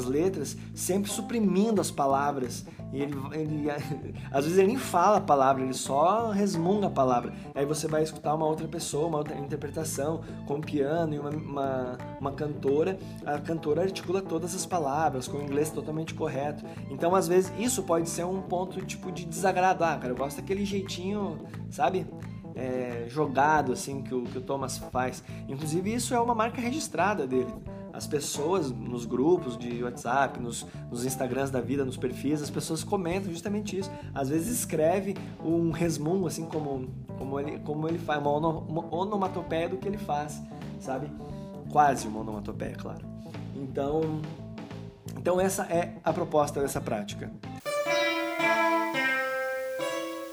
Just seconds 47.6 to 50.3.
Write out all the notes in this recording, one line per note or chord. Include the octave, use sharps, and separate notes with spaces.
D5
E4 F4
A3 E4
C4
E4 C#5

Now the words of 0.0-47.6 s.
letras sempre suprimindo as palavras. E ele, ele às vezes ele nem fala a palavra, ele só resmunga a palavra. Aí você vai escutar uma outra pessoa, uma outra interpretação, com um piano e uma, uma, uma cantora. A cantora articula todas as palavras, com o inglês totalmente correto. Então, às vezes, isso pode ser um ponto tipo de desagrado. Ah, cara, eu gosto daquele jeitinho, sabe? É, jogado assim que o, que o Thomas faz. Inclusive isso é uma marca registrada dele. As pessoas nos grupos de WhatsApp, nos, nos Instagrams da vida, nos perfis, as pessoas comentam justamente isso. Às vezes escreve um resmungo, assim como, como, ele, como ele faz, uma, ono, uma onomatopeia do que ele faz, sabe? Quase uma onomatopeia, claro. Então, então essa é a proposta dessa prática.